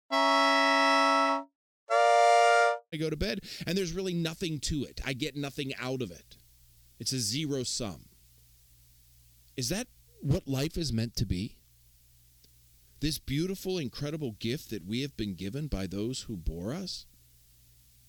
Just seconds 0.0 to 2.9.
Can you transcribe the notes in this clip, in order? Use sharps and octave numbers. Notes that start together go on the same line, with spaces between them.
C#4 E5 A#5
A#4 D5 F5